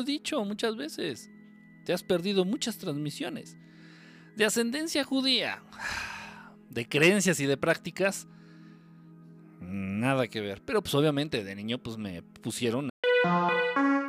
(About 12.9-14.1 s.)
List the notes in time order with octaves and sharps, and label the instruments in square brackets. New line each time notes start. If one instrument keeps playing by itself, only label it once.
[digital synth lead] B4
F3
B4
C#4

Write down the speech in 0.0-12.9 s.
he dicho muchas veces. Te has perdido muchas transmisiones. De ascendencia judía. De creencias y de prácticas. Nada que ver. Pero pues obviamente de niño pues me pusieron